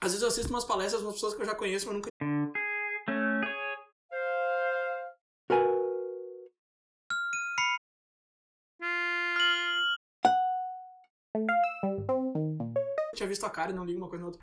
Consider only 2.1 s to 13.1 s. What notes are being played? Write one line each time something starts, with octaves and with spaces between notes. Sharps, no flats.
D3
G#4
A3 C#4
G#4 C#5
C5 F5
F#4 A#4 B4 G#5
F6
D#7
B5 C7 C#7
F4
F6 F#7
F#5
A3
F5
E6
G3
G#1
C4
D#3
A#2
C#5
D#5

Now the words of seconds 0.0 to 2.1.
Às vezes eu assisto umas palestras de umas pessoas que eu já conheço, mas nunca